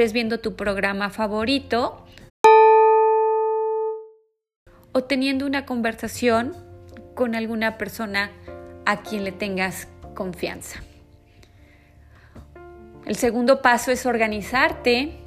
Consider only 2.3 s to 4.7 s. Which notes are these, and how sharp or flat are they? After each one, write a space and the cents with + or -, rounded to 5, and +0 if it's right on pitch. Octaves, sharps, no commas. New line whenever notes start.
A4 +0 A5 +0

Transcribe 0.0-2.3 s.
vez viendo tu programa favorito